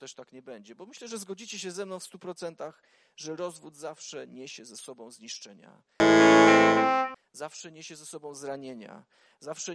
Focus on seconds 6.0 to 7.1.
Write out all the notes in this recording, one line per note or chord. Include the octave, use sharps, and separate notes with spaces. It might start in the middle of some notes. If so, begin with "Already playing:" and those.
Already playing: A2 E3 G#3
C#4
C4
C4